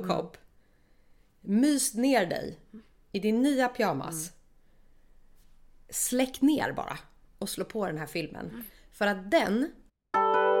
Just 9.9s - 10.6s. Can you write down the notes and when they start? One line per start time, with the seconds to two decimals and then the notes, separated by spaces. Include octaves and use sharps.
10.14 G3 A4
10.34 B4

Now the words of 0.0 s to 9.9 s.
go kopp. Mys ner dig i din nya pyjamas. Mm. Släck ner bara och slå på den här filmen. Mm. För att den